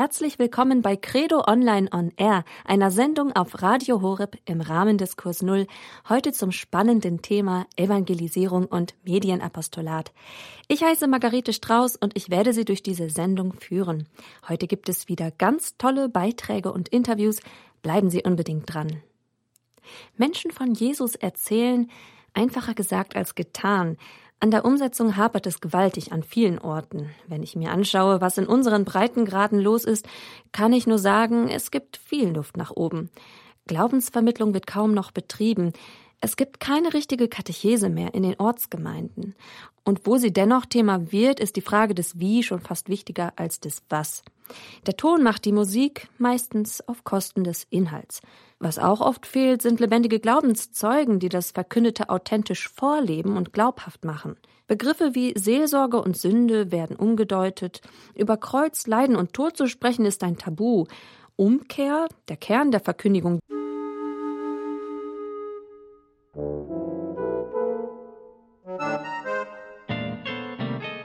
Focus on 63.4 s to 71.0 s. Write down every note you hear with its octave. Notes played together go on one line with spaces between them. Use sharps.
D4 G#4
D2
F#2 E3 F3 E4
B1 E4 G4 A4 B4
A#3 G#4 A4 B4
F#3
A2 D#3 D4 E6
A#5
G#3 C5
E2 A#2 G#3 D4 F5
B3 A4 C5 C#5
C3 D#3 G3 A3 A#3
G#4 A4 D#5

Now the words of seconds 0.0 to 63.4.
herzlich willkommen bei Credo Online on Air, einer Sendung auf Radio Horeb im Rahmen des Kurs Null, heute zum spannenden Thema Evangelisierung und Medienapostolat. Ich heiße Margarete Strauß und ich werde Sie durch diese Sendung führen. Heute gibt es wieder ganz tolle Beiträge und Interviews Bleiben Sie unbedingt dran. Menschen von Jesus erzählen, einfacher gesagt als getan. An der Umsetzung hapert es gewaltig an vielen Orten. Wenn ich mir anschaue, was in unseren Breitengraden los ist, kann ich nur sagen, es gibt viel Luft nach oben. Glaubensvermittlung wird kaum noch betrieben. Es gibt keine richtige Katechese mehr in den Ortsgemeinden. Und wo sie dennoch Thema wird, ist die Frage des Wie schon fast wichtiger als des Was. Der Ton macht die Musik meistens auf Kosten des Inhalts. Was auch oft fehlt, sind lebendige Glaubenszeugen, die das Verkündete authentisch vorleben und glaubhaft machen. Begriffe wie Seelsorge und Sünde werden umgedeutet. Über Kreuz, Leiden und Tod zu sprechen ist ein Tabu. Umkehr, der Kern der Verkündigung